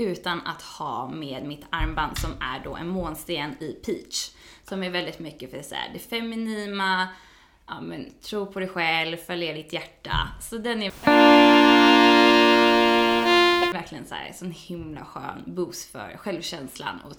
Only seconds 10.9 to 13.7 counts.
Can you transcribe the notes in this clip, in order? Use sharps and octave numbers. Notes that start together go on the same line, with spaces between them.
A#3 D4 F4
F4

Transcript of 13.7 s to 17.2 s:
verkligen så här, sån himla skön boost för självkänslan och